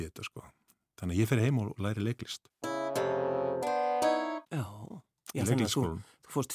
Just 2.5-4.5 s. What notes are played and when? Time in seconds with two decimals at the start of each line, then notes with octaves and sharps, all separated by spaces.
2.64 C#3 E4
2.96 F2 C3 A3
3.63 B3 D4 C5
4.02 D#4 E4 C#5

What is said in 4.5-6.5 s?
Já, já þannig að þú, þú fórst